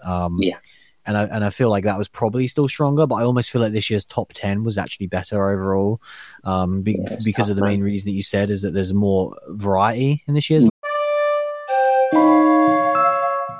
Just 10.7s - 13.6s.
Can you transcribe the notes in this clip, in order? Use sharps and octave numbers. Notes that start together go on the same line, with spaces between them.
D5
C5 G5
D#4 C#5 F5 B5
E6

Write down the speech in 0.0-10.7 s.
Um, Yeah. And I and I feel like that was probably still stronger, but I almost feel like this year's top ten was actually better overall, um, be- Yeah, because of the main reason that you said is that there's more variety in this year's Mhm.